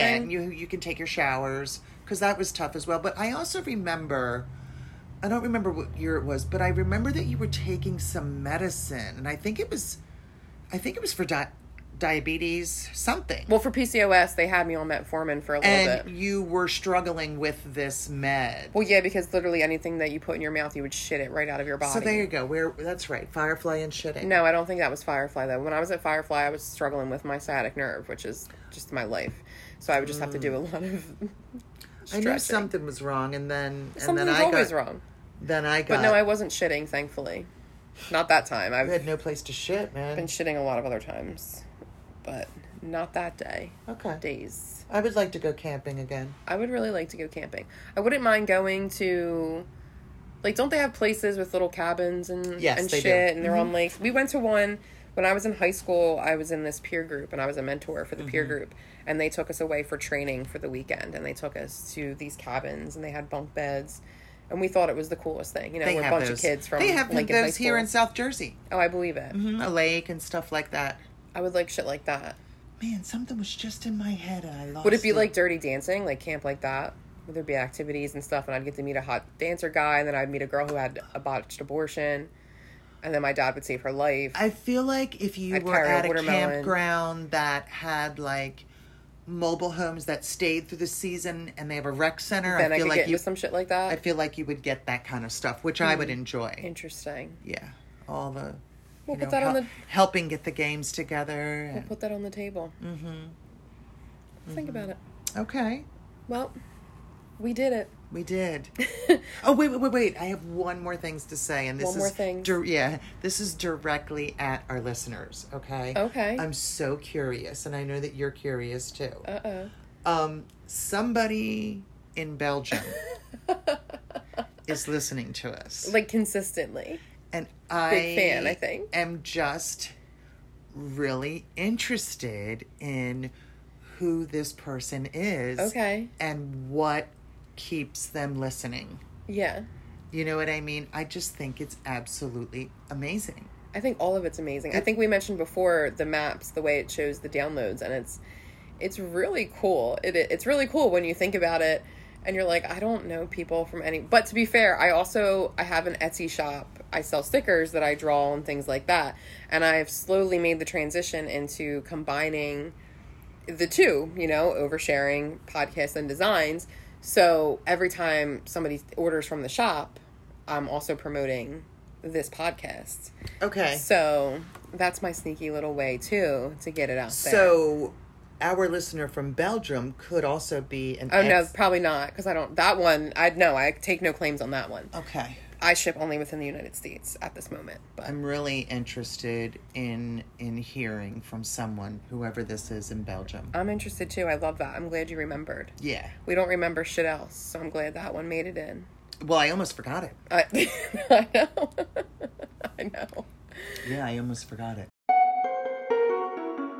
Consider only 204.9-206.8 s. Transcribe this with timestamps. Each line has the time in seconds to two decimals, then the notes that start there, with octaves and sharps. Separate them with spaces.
205.09 F#5
205.44 C5
205.65 C5
205.90 A#4
206.09 F#4
206.37 E4
206.58 C#4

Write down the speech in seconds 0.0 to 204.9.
Yeah, and you you can take your showers because that was tough as well. But I also remember, I don't remember what year it was, but I remember that you were taking some medicine, and I think it was, I think it was for di- diabetes something. well, for PCOS, they had me on metformin for a little and bit. you were struggling with this med. Well, yeah, because literally anything that you put in your mouth, you would shit it right out of your body. so there you go. Where that's right, Firefly and shitting. No, I don't think that was Firefly though. When I was at Firefly, I was struggling with my sciatic nerve, which is just my life. So I would just have to do a lot of. Mm. I knew something was wrong, and then and Something's then I always got wrong. then I got. But no, I wasn't shitting, thankfully. Not that time. I've I had no place to shit, man. been shitting a lot of other times, but not that day. okay. Days. I would like to go camping again. I would really like to go camping. I wouldn't mind going to like don't they have places with little cabins and Yes, and shit do. Mm-hmm. and they're on lakes. We went to one when I was in high school. I was in this peer group and I was a mentor for the peer Mm-hmm. group and they took us away for training for the weekend and they took us to these cabins and they had bunk beds and we thought it was the coolest thing. You know, we're a bunch those. of kids from they have Lincoln those here in South Jersey. Oh, I believe it. hmm A lake and stuff like that. I would like shit like that. Man, something was just in my head and I lost Would it be like dirty dancing, like camp like that? Would there be activities and stuff? And I'd get to meet a hot dancer guy, and then I'd meet a girl who had a botched abortion, and then my dad would save her life. I feel like if you I'd were carry a at a campground that had like mobile homes that stayed through the season and they have a rec center, then I, I feel could like get you some shit like that. I feel like you would get that kind of stuff, which I would hmm. enjoy. Interesting. Yeah. All the We'll you put that on hel- the- helping get the games together. We'll put that on the table. Mm-hmm. Think about it. okay. Well, we did it. We did. oh wait, wait, wait, wait! I have one more things to say, and this One is thing. dir- yeah, this is directly at our listeners. Okay. Okay. I'm so curious, and I know that you're curious too. Uh oh. Um, somebody in Belgium is listening to us, Like consistently. And I Big fan, I think. am just really interested in who this person is. Okay. And what keeps them listening. Yeah. You know what I mean? I just think it's absolutely amazing. I think all of it's amazing. I think we mentioned before the maps, the way it shows the downloads, and it's it's really cool. It it's really cool when you think about it, and you're like, I don't know people from any. But to be fair, I also I have an Etsy shop. I sell stickers that I draw and things like that, and I've slowly made the transition into combining the two. You know, oversharing podcasts and designs. So every time somebody orders from the shop, I'm also promoting this podcast. Okay. So that's my sneaky little way too to get it out there. So, our listener from Belgium could also be an. Oh no, probably not because I don't. That one, I no, I take no claims on that one. Okay. I ship only within the United States at this moment. But I'm really interested in in hearing from someone, whoever this is in Belgium. I'm interested too. I love that. I'm glad you remembered. Yeah. We don't remember shit else, so I'm glad that one made it in. Well, I almost forgot it. I, I know. I know. Yeah, I almost forgot it.